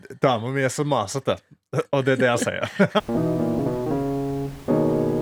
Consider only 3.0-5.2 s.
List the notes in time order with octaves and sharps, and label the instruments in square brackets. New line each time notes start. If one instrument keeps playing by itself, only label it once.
[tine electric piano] A#2
[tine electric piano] B2 [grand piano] E3 B3 D#4
[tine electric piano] A#2
C#3
B2
D#3
C#3
[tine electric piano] B2 [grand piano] D#3 A#3 D#4 G#4 C#5